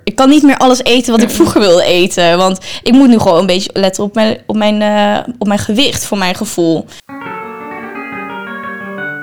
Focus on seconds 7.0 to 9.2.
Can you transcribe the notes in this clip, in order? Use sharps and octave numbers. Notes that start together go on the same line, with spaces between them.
C#4
A#4
F#3 A4
A#3
D4
F#4
A#3
G4
C#4 G#4
G3 G#4
G3 A#4
A#3 C#5
G3 C#5
G3
D3 F#5